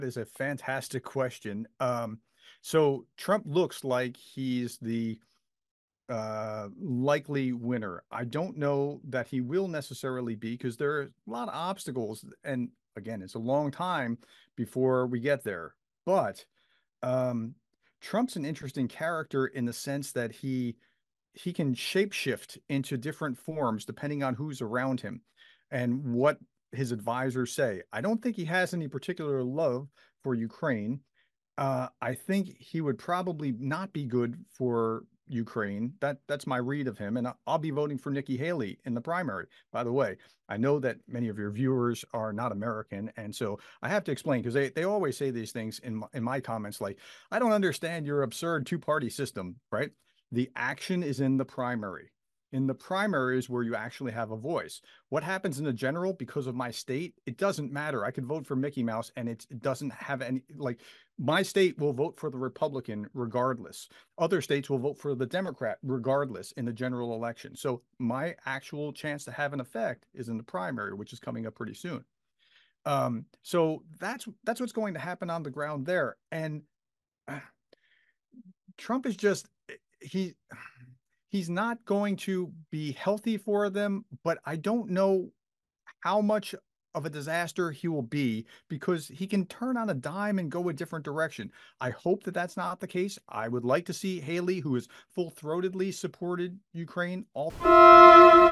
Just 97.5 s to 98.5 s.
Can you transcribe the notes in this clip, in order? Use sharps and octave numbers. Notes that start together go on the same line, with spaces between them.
F4 E5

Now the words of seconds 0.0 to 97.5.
is a fantastic question. Um, so Trump looks like he's the uh, likely winner. I don't know that he will necessarily be because there are a lot of obstacles, and again, it's a long time before we get there. But um, Trump's an interesting character in the sense that he he can shapeshift into different forms depending on who's around him and what his advisors say. I don't think he has any particular love for Ukraine. Uh, I think he would probably not be good for Ukraine. That that's my read of him, and I'll be voting for Nikki Haley in the primary. By the way, I know that many of your viewers are not American, and so I have to explain because they they always say these things in my, in my comments, like I don't understand your absurd two party system, right? The action is in the primary in the primaries where you actually have a voice. What happens in the general because of my state, it doesn't matter. I could vote for Mickey Mouse and it doesn't have any like my state will vote for the Republican regardless. Other states will vote for the Democrat regardless in the general election. So my actual chance to have an effect is in the primary, which is coming up pretty soon. Um, so that's that's what's going to happen on the ground there. And uh, Trump is just he he's not going to be healthy for them, but I don't know how much of a disaster he will be because he can turn on a dime and go a different direction. I hope that that's not the case. I would like to see Haley, who has full throatedly supported Ukraine all